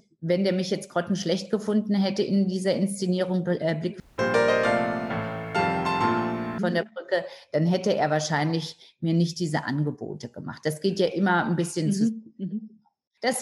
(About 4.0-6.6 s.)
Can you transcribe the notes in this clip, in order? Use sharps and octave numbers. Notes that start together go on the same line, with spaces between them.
A#1 A#2 G3 C5
A#4 D5
C5 D#5
C2 A#2 F3 A3 D5 F5
A1 A2 A3
F1 F2 D#3 G3 F5 A5
A5 C6
A#1 A#2 F3 A3 A5 C6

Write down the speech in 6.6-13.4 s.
von der mhm. Brücke, dann hätte er wahrscheinlich mir nicht diese Angebote gemacht. Das geht ja immer ein bisschen mhm. zu. Mhm. Das